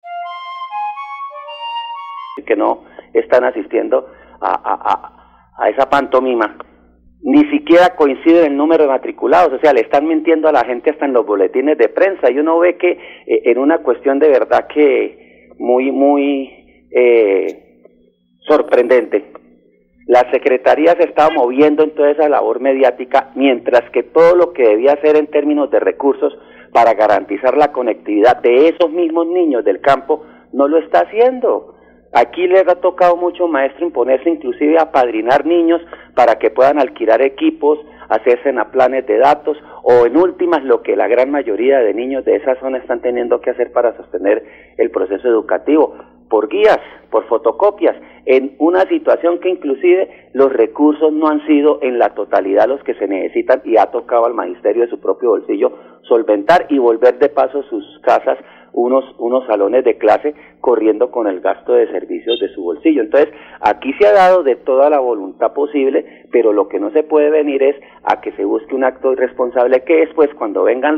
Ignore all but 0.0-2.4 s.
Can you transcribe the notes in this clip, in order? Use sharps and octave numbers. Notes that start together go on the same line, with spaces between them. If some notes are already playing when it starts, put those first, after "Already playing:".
F5
C6
G#5
C#6
D5
A#5
C#6
C6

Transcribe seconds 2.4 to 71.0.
y que no están asistiendo a, a, esa pantomima, ni siquiera coincide el número de matriculados, o sea, le están mintiendo a la gente hasta en los boletines de prensa y uno ve que eh, en una cuestión de verdad que muy, muy eh, sorprendente, la Secretaría se estaba moviendo en toda esa labor mediática, mientras que todo lo que debía hacer en términos de recursos para garantizar la conectividad de esos mismos niños del campo no lo está haciendo. Aquí les ha tocado mucho maestro imponerse inclusive a padrinar niños para que puedan alquilar equipos, hacerse a planes de datos o en últimas lo que la gran mayoría de niños de esa zona están teniendo que hacer para sostener el proceso educativo. Por guías, por fotocopias, en una situación que inclusive los recursos no han sido en la totalidad los que se necesitan y ha tocado al magisterio de su propio bolsillo solventar y volver de paso sus casas unos, unos salones de clase corriendo con el gasto de servicios de su bolsillo. Entonces, aquí se ha dado de toda la voluntad posible, pero lo que no se puede venir es a que se busque un acto irresponsable que es, pues, cuando vengan